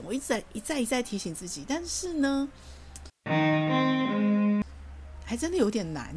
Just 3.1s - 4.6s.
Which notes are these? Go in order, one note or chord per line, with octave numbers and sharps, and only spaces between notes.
D#3
C4
G#3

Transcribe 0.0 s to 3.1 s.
我一直在一再一再提醒自己，但是呢，